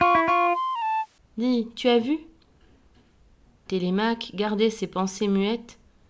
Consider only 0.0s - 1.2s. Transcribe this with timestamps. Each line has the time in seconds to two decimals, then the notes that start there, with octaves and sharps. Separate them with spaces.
0.01 F4 C#6
0.15 E4
0.28 F4 C#6
0.55 C6
0.75 A#5
0.82 A5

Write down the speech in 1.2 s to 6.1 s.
Dis, tu as vu? Télémaque gardait ses pensées muettes,